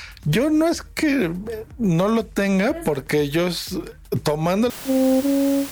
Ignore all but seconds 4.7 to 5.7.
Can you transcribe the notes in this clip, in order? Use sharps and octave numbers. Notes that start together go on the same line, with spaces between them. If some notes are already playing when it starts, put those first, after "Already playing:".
C4
C#4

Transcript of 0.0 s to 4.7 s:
Yo no es que no lo tenga porque yo, tomando